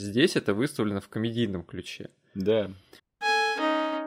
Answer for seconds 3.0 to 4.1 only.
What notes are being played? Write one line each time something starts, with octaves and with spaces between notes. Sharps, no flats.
A4 G#5
C#4 D#4